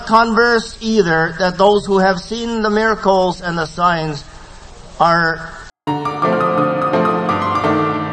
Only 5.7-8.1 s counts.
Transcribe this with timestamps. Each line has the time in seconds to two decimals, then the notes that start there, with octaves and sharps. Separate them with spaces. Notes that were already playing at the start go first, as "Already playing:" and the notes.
5.87 D3 A#5
6.05 D6
6.22 F3 A3 C4 D6
6.33 F6
6.41 D#6
6.57 D3 D#6
6.82 D#6
6.93 F3 A3 C4
7.05 D#6
7.29 G2 D6
7.42 C6
7.55 D6
7.64 D#3 A3 D4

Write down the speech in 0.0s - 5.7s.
converse either, that those who have seen the miracles and the signs are